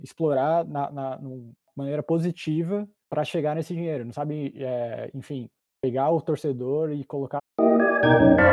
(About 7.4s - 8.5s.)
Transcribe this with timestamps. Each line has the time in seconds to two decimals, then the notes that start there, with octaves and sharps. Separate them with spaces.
7.58 A#3 E4 G4 D#5
7.80 D5 G#5
8.03 B2 D#4 A#4 G5 G#6
8.20 F#2 C#4 D#4
8.38 C5 D5 F5 A5 B5 C#6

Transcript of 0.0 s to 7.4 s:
explorar na, na maneira positiva para chegar nesse dinheiro, não sabem, é, enfim, pegar o torcedor e colocar